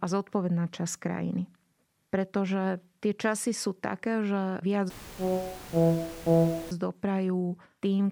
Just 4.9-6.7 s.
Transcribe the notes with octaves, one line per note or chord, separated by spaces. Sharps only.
F#3
E3
E3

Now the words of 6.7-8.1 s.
doprajú tým,